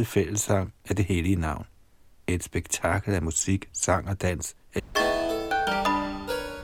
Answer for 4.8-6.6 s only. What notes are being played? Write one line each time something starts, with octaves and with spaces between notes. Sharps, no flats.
D#3 B3 E4 G#4 A5 C#6 A6
A4
G5 F#6
G3 G4 A#4 G7
D4 B5 D#6
A#4 B4 C#5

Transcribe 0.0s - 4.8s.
fællesang af det hellige navn. Et spektakel af musik, sang og dans er